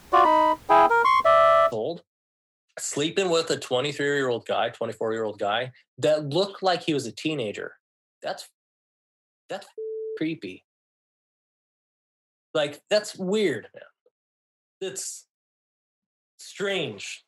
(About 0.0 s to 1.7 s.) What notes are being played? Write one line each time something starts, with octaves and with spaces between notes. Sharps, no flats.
F4 F#4 D5
D#4 B5
E4 G#4 G5
A#4
C6 C#6
D5 E5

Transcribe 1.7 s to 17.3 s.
old. sleeping with a 23 year old guy, 24 year old guy that looked like he was a teenager. That's that's creepy. Like that's weird, man. It's strange.